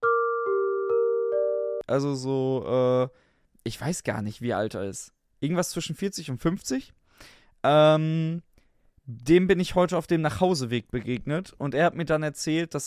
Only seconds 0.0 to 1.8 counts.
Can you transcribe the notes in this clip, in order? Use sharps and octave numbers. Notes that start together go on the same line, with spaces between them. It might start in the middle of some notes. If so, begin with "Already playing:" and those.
A#4 D6 F6
G4
A#4
D5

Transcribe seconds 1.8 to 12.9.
Also so, äh, ich weiß gar nicht, wie alt er ist. Irgendwas zwischen 40 und 50. Ähm, dem bin ich heute auf dem Nachhauseweg begegnet und er hat mir dann erzählt, dass